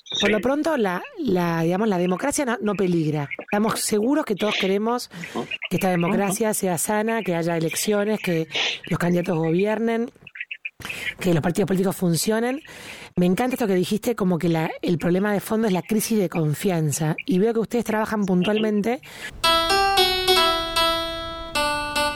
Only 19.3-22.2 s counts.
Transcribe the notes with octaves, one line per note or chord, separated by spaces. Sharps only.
E4
G4
F#4
F#4
E4
E4
D4
D4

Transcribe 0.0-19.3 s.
por lo pronto la, la, digamos, la democracia no, no, peligra. Estamos seguros que todos queremos que esta democracia sea sana, que haya elecciones, que los candidatos gobiernen. Que los partidos políticos funcionen. Me encanta esto que dijiste, como que la, el problema de fondo es la crisis de confianza. Y veo que ustedes trabajan puntualmente